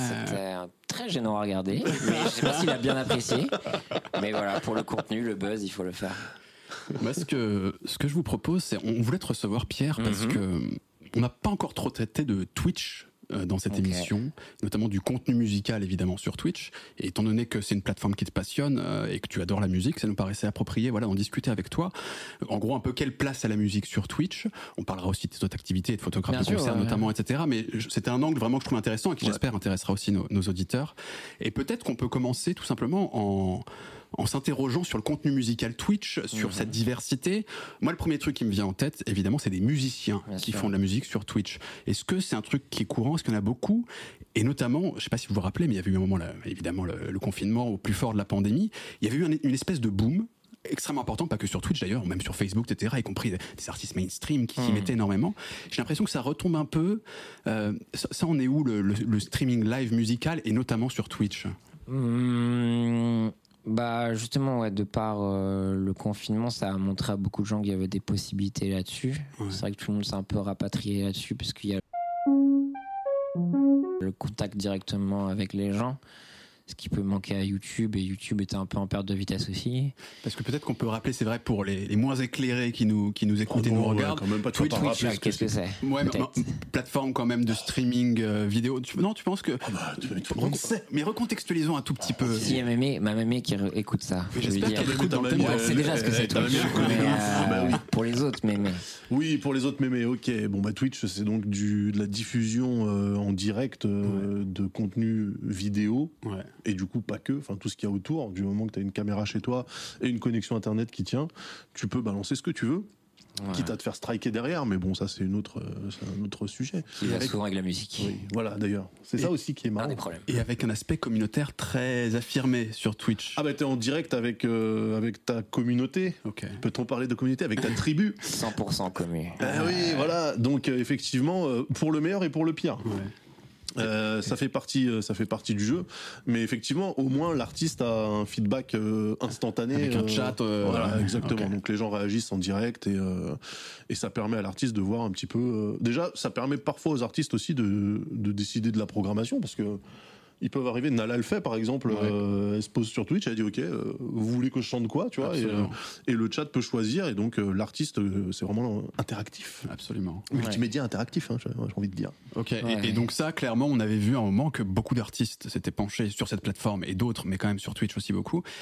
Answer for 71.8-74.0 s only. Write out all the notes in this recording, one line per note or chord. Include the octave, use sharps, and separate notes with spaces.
F5
C#4
G5
C#5
F3
C#4
F#4